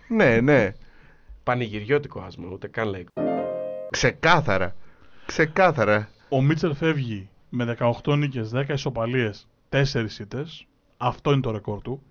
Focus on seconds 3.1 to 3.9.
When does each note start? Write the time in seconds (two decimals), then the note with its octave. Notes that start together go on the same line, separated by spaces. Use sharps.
3.17 C3 F3 A3 D4 D#5
3.27 F5
3.37 C5 D#5